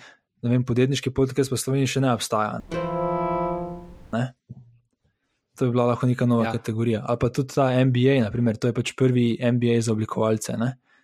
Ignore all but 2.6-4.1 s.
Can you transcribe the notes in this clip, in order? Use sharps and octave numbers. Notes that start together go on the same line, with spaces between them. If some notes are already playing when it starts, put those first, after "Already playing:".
E3 F3 E4 C5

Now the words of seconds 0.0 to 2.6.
da vem, podjetniški podcast v Sloveniji še ne obstaja.